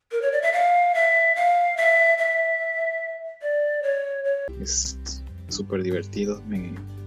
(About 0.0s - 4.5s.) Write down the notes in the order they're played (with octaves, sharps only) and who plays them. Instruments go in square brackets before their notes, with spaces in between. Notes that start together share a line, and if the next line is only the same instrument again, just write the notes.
[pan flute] A#4
C#5
D5
E5
F5
E5
F5
E5
E5
D5
C#5
C#5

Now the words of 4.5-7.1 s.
Es súper divertido. Me,